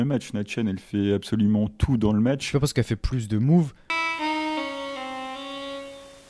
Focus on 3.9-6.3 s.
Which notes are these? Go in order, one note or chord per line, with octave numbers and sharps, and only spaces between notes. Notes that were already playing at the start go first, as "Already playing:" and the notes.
Already playing: E4
D#4
C#4
C4
C#4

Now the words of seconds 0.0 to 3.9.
le match. Natchen, elle fait absolument tout dans le match. C'est pas parce qu'elle fait plus de moves